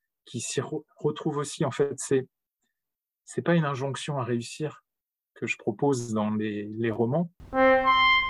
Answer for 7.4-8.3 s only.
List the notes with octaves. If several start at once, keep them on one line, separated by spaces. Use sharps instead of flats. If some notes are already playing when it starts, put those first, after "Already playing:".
C4
C6